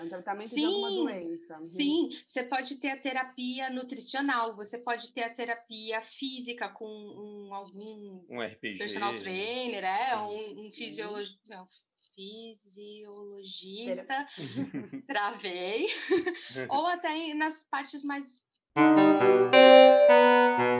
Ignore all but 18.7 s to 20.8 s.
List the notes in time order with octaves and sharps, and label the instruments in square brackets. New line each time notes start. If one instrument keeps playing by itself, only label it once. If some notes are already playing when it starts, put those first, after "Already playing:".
[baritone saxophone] D3 [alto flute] D#4
[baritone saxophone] G3
[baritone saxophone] B2 [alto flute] G4
[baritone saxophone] C4 [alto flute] D5
[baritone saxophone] B3 [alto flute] A#5
[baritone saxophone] B2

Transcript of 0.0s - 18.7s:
um tratamento sim, de alguma doença. Uhum. Sim, você pode ter a terapia nutricional, você pode ter a terapia física com um, algum. Um RPG. Personal trainer, é, um, um fisiologista. Fisiologista, travei, ou até nas partes mais